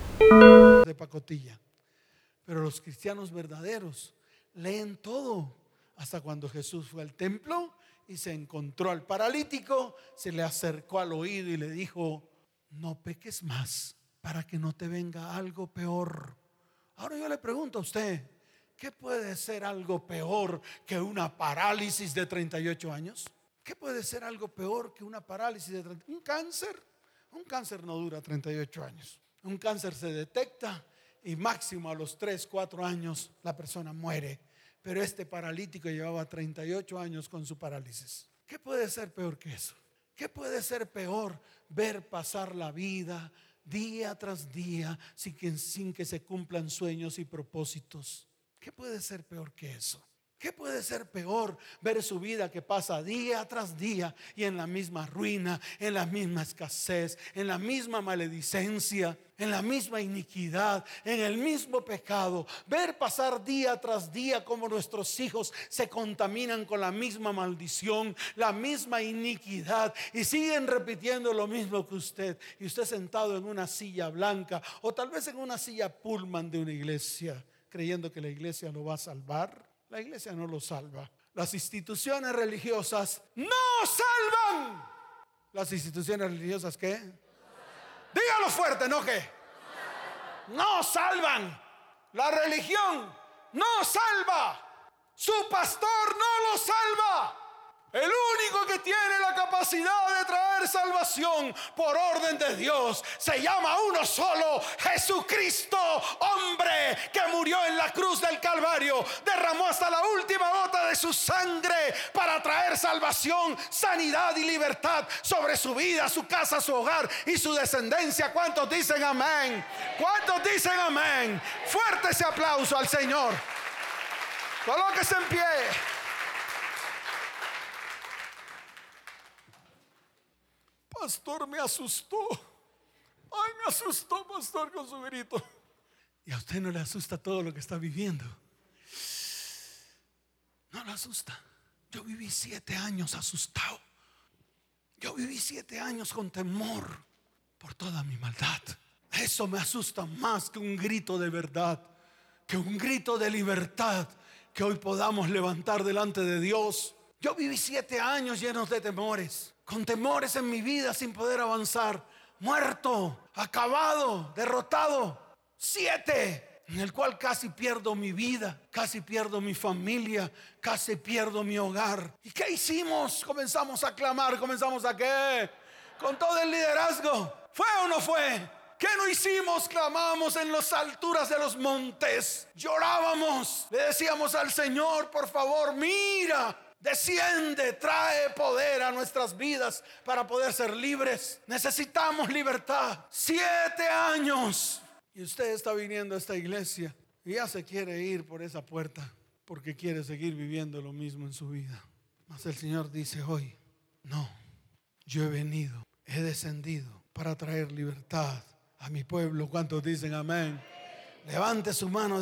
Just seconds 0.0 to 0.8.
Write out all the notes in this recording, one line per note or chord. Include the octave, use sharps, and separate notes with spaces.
A4
A3
B4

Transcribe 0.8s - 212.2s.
de pacotilla. Pero los cristianos verdaderos leen todo. Hasta cuando Jesús fue al templo y se encontró al paralítico, se le acercó al oído y le dijo, no peques más para que no te venga algo peor. Ahora yo le pregunto a usted, ¿qué puede ser algo peor que una parálisis de 38 años? ¿Qué puede ser algo peor que una parálisis de 38 ¿Un cáncer? Un cáncer no dura 38 años. Un cáncer se detecta y máximo a los 3, 4 años la persona muere. Pero este paralítico llevaba 38 años con su parálisis. ¿Qué puede ser peor que eso? ¿Qué puede ser peor ver pasar la vida día tras día sin que, se cumplan sueños y propósitos? ¿Qué puede ser peor que eso? ¿Qué puede ser peor ver su vida que pasa día tras día y en la misma ruina, en la misma escasez, en la misma maledicencia, en la misma iniquidad, en el mismo pecado? Ver pasar día tras día como nuestros hijos se contaminan con la misma maldición, la misma iniquidad y siguen repitiendo lo mismo que usted. Y usted sentado en una silla blanca o tal vez en una silla pullman de una iglesia, creyendo que la iglesia lo va a salvar. La iglesia no lo salva. Las instituciones religiosas no salvan. Las instituciones religiosas qué? Dígalo fuerte, ¿no qué? No salvan. La religión no salva. Su pastor no lo salva. El único que tiene la capacidad de traer salvación por orden de Dios se llama uno solo, Jesucristo, hombre que murió en la cruz del Calvario, derramó hasta la última gota de su sangre para traer salvación, sanidad y libertad sobre su vida, su casa, su hogar y su descendencia. ¿Cuántos dicen amén? ¿Cuántos dicen amén? Fuerte ese aplauso al Señor. Colóquese en pie. Pastor, me asustó. Ay, me asustó, pastor, con su grito. Y a usted no le asusta todo lo que está viviendo. No le asusta. Yo viví siete años asustado. Yo viví siete años con temor por toda mi maldad. Eso me asusta más que un grito de verdad, que un grito de libertad que hoy podamos levantar delante de Dios. Yo viví siete años llenos de temores, con temores en mi vida sin poder avanzar, muerto, acabado, derrotado. Siete, en el cual casi pierdo mi vida, casi pierdo mi familia, casi pierdo mi hogar. ¿Y qué hicimos? Comenzamos a clamar, comenzamos a qué? Con todo el liderazgo. ¿Fue o no fue? ¿Qué no hicimos? Clamamos en las alturas de los montes. Llorábamos. Le decíamos al Señor, por favor, mira. Desciende, trae poder a nuestras vidas para poder ser libres. Necesitamos libertad. Siete años. Y usted está viniendo a esta iglesia y ya se quiere ir por esa puerta porque quiere seguir viviendo lo mismo en su vida. Mas el Señor dice hoy, no, yo he venido, he descendido para traer libertad a mi pueblo. ¿Cuántos dicen amén? Levante su mano